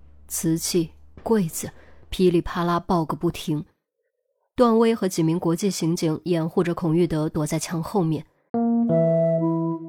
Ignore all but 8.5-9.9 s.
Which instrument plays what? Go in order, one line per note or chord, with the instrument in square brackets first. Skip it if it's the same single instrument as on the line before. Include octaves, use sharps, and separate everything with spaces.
[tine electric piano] A#3
[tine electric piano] E3 [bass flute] E5
[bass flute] E4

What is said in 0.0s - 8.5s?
瓷器、柜子，噼里啪啦爆个不停。段威和几名国际刑警掩护着孔玉德躲在墙后面，